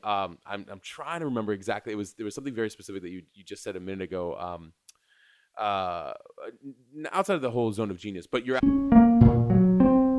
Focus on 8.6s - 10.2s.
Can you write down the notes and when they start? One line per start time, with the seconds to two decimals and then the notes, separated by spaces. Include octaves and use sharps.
8.63 C#4
8.92 A#3
9.21 A#2
9.50 F#3
9.80 C4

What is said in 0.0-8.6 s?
Um, I'm I'm trying to remember exactly. It was there was something very specific that you you just said a minute ago. Um. Uh, outside of the whole zone of genius, but you're Sure.